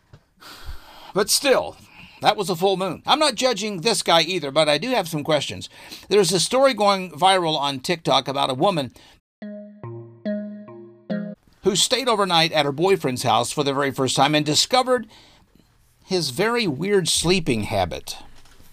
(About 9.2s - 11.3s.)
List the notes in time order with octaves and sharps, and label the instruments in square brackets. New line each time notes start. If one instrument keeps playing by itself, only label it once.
[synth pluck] G#3
A#2
G#3
A#2
F3 G#3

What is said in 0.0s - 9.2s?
but still, that was a full moon. I'm not judging this guy either, but I do have some questions. There's a story going viral on TikTok about a woman